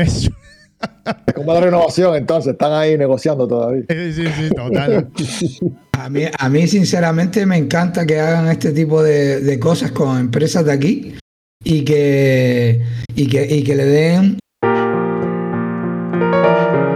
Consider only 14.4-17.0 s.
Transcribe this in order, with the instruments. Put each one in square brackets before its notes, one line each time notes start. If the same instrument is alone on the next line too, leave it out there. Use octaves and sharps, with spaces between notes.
[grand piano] A#2 G4 A#4
F3
F3
A#2
F3
F3
A#4
C#5
E3 A#4 D5
C#3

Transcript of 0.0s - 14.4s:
eso. Es como la renovación, entonces, están ahí negociando todavía. Sí, sí, sí, total. A mí, a mí, sinceramente, me encanta que hagan este tipo de, de cosas con empresas de aquí y que, y que, y que le den